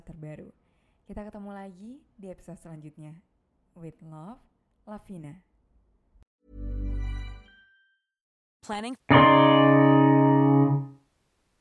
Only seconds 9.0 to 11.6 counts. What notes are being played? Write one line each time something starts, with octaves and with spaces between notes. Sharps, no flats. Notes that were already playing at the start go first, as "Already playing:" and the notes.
C#3 D#4 D5 C6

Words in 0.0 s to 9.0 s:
terbaru. Kita ketemu lagi di episode selanjutnya. With love, Lavina. Planning